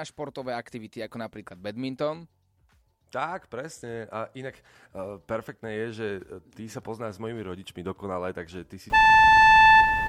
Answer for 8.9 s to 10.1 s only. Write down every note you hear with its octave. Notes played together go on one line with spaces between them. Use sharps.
A5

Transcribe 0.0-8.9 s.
športové aktivity, ako napríklad badminton. Tak, presne. A inak uh, perfektné je, že uh, ty sa poznáš s mojimi rodičmi dokonale, takže ty si